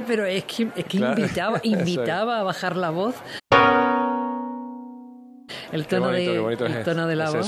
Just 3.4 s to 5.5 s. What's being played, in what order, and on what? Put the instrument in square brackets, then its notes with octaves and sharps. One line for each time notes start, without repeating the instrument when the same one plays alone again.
[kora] B3 C#4 A#4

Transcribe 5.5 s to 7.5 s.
el tono, bonito, de, bonito el es, tono de la es voz.